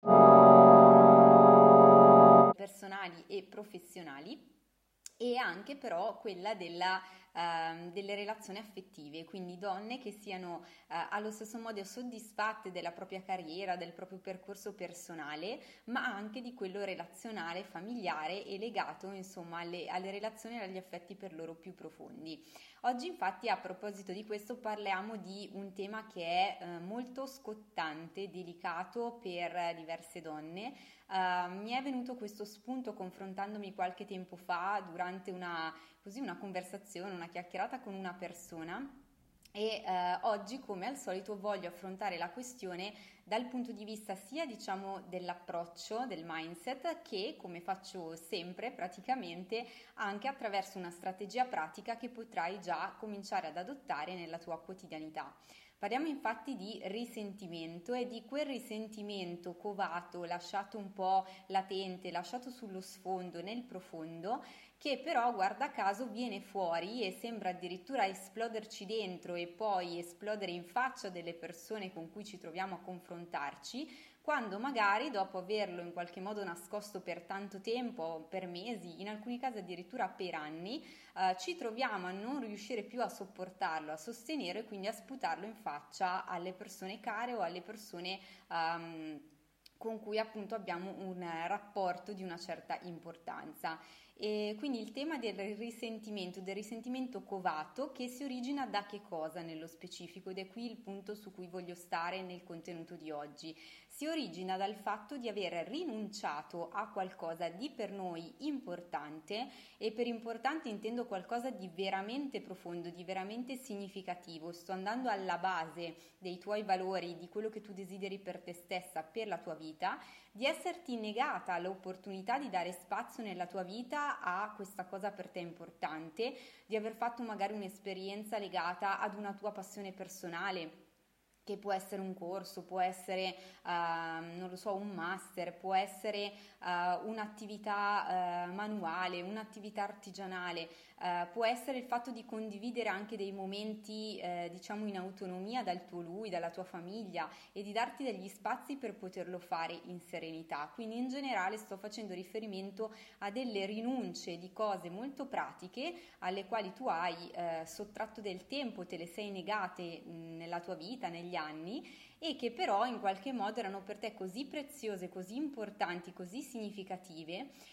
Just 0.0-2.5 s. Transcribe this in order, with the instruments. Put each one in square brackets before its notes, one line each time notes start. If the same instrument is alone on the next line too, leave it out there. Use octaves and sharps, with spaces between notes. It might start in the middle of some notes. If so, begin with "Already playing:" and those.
[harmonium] C#3 F#3 G3 A3 A#3 G#4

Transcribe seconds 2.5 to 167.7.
personali e professionali e anche però quella della ehm, delle relazioni affettive, quindi donne che siano eh, allo stesso modo soddisfatte della propria carriera, del proprio percorso personale, ma anche di quello relazionale, familiare e legato insomma alle, alle relazioni e agli affetti per loro più profondi. Oggi infatti a proposito di questo parliamo di un tema che è eh, molto scottante, delicato per diverse donne. Uh, mi è venuto questo spunto confrontandomi qualche tempo fa durante una, così, una conversazione, una chiacchierata con una persona e eh, oggi come al solito voglio affrontare la questione dal punto di vista sia diciamo dell'approccio, del mindset che come faccio sempre praticamente anche attraverso una strategia pratica che potrai già cominciare ad adottare nella tua quotidianità. Parliamo infatti di risentimento e di quel risentimento covato, lasciato un po' latente, lasciato sullo sfondo, nel profondo, che però guarda caso viene fuori e sembra addirittura esploderci dentro e poi esplodere in faccia delle persone con cui ci troviamo a confrontarci, quando magari dopo averlo in qualche modo nascosto per tanto tempo, per mesi, in alcuni casi addirittura per anni, eh, ci troviamo a non riuscire più a sopportarlo, a sostenere e quindi a sputarlo in faccia alle persone care o alle persone um, con cui appunto abbiamo un rapporto di una certa importanza. E quindi il tema del risentimento, del risentimento covato che si origina da che cosa nello specifico ed è qui il punto su cui voglio stare nel contenuto di oggi si origina dal fatto di aver rinunciato a qualcosa di per noi importante e per importante intendo qualcosa di veramente profondo, di veramente significativo. Sto andando alla base dei tuoi valori, di quello che tu desideri per te stessa, per la tua vita, di esserti negata l'opportunità di dare spazio nella tua vita a questa cosa per te importante, di aver fatto magari un'esperienza legata ad una tua passione personale che può essere un corso, può essere, uh, non lo so, un master, può essere uh, un'attività uh, manuale, un'attività artigianale, Uh, può essere il fatto di condividere anche dei momenti, eh, diciamo, in autonomia dal tuo lui, dalla tua famiglia e di darti degli spazi per poterlo fare in serenità. Quindi in generale sto facendo riferimento a delle rinunce di cose molto pratiche alle quali tu hai eh, sottratto del tempo, te le sei negate mh, nella tua vita, negli anni e che però in qualche modo erano per te così preziose, così importanti, così significative